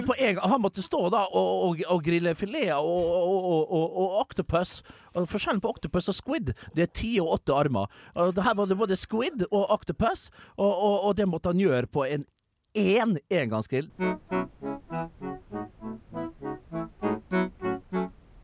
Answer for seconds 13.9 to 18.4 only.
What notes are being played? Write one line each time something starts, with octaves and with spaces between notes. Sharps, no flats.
F#3 A3 D#4
B2 F#3 C#4 E4
C#3 G#3 C#4 E4
E3 B3 E4
C#3 F#3 C#4 F#4
A2 G#3 D#4 F#4
B2 A3 E4
A2 E3 B3 E4
C#3 G#3 D#4 F#4
E3 A3 E4
A2 G#3 D#4 F#4
F#3 B3 E4
A2 F#3 C#4 F#4
F#3 A3 C#4